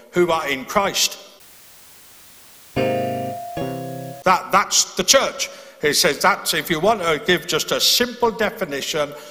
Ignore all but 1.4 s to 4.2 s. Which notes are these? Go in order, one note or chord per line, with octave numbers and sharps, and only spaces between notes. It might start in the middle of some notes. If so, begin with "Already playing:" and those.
G#2 C3 A#3 D#4 G4 E5 F5
C3 E3 C#5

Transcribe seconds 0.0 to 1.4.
who are in Christ.